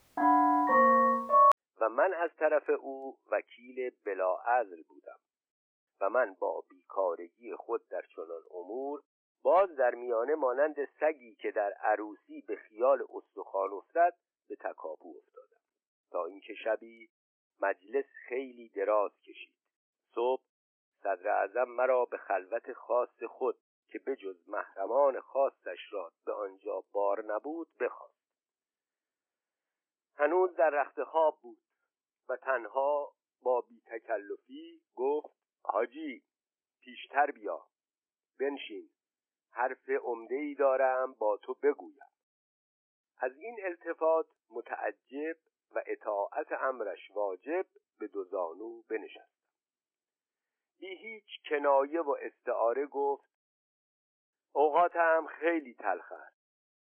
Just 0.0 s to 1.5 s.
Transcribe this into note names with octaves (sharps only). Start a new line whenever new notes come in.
D4 F5 F#5 B5 G#6
A#3 C5 A#5 C#6 A#6
D5 D#5 C#6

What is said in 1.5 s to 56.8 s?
و من از طرف او وکیل بلاعزل بودم و من با بیکارگی خود در چنان امور باز در میانه مانند سگی که در عروسی به خیال استخوان افتد به تکاپو افتادم. تا اینکه شبی مجلس خیلی دراز کشید. صبح صدر اعظم مرا به خلوت خاص خود که بجز محرمان خاصش را به آنجا بار نبود بخواست. هنوز در رخت خواب بود و تنها با بیتکلفی گفت حاجی پیشتر بیا. بنشین. حرف عمده ای دارم با تو بگویم. از این التفات متعجب و اطاعت امرش واجب به دو زانو بنشستم بی هیچ کنایه و استعاره گفت اوقاتم خیلی تلخ است.